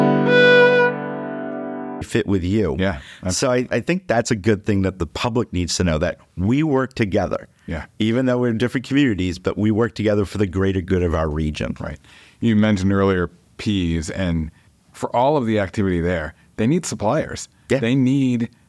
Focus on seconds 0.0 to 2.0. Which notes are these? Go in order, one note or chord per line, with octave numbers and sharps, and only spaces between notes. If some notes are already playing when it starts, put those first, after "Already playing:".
Already playing: D3 G3 B3 E4
B4